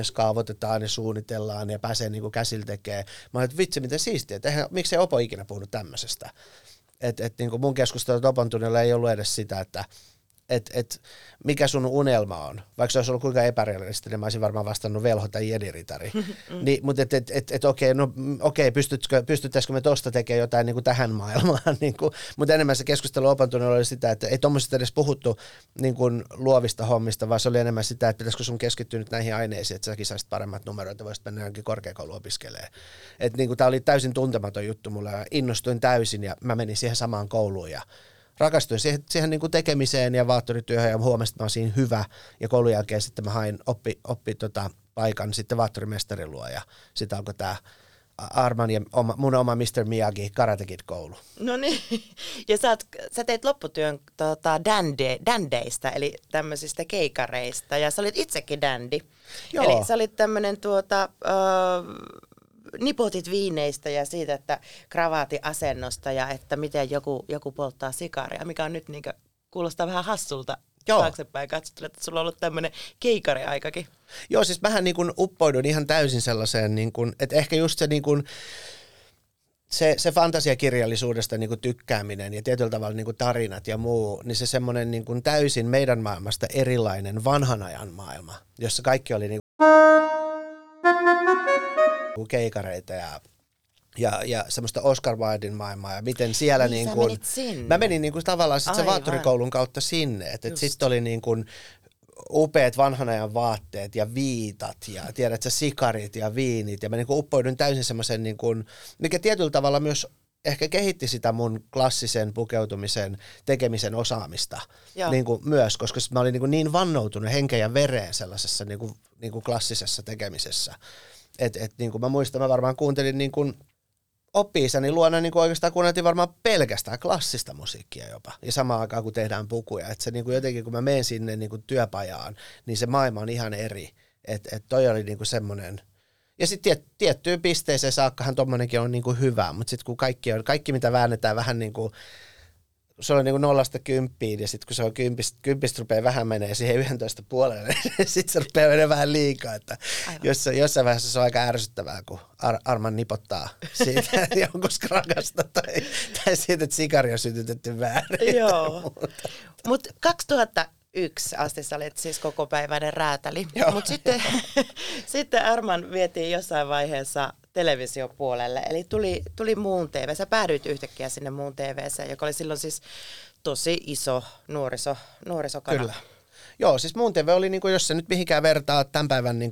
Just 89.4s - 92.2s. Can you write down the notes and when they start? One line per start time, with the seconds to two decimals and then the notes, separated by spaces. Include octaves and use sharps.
89.60 D#4
90.84 F4
91.06 F4
91.26 F#4
91.47 C#5
91.77 D#5